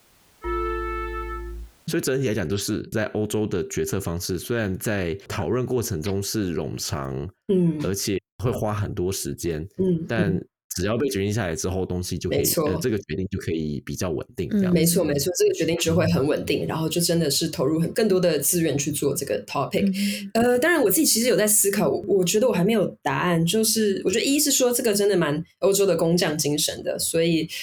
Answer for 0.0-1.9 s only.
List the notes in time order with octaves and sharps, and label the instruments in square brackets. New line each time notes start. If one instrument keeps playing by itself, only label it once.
[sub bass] A1 [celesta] F4 [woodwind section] A4